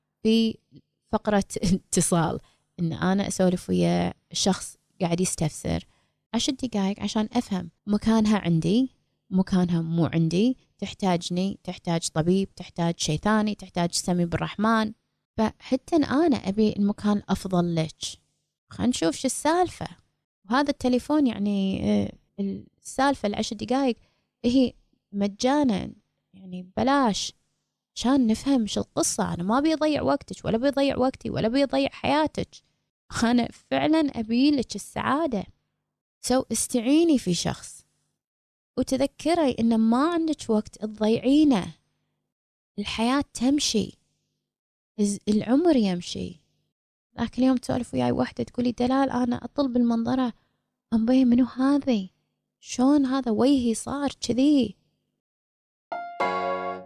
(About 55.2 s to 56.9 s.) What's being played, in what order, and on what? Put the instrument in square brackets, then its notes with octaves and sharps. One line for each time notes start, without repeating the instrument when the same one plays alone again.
[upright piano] F5
[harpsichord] F#2 [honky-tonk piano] C#5 F5 [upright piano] G#5 B5 C7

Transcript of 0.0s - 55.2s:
في فقرة اتصال إن أنا أسولف ويا شخص قاعد يستفسر. عشر دقايق عشان أفهم مكانها عندي مكانها مو عندي تحتاجني تحتاج طبيب تحتاج شيء ثاني تحتاج سمي بالرحمن. فحتى أنا أبي المكان الأفضل لك. خلينا نشوف شو السالفة. وهذا التليفون يعني آه، السالفة العشر دقايق هي مجانا يعني بلاش. عشان نفهم شو القصة. أنا ما بيضيع وقتك ولا بيضيع وقتي ولا بيضيع حياتك. أنا فعلا أبي لك السعادة. so استعيني في شخص. وتذكري إن ما عندك وقت تضيعينه. الحياة تمشي. العمر يمشي. ذاك اليوم تسولف وياي وحدة تقولي دلال أنا أطل بالمنظرة. أمبي منو هذي؟ شلون هذا؟ وجهي صار كذي.